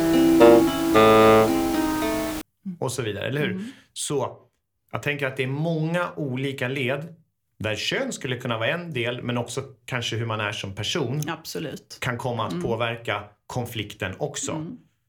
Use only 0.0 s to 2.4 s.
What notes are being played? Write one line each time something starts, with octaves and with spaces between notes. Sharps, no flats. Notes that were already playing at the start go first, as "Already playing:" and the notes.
Already playing: E3 G3
C4
A#2 C#4
E4
A2 G#3
G#3
C4
D#4
A3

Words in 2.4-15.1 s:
Mm. Och så vidare, eller hur? Mm. Så jag tänker att det är många olika led. där kön skulle kunna vara en del, men också kanske hur man är som person Absolut. kan komma att påverka konflikten också.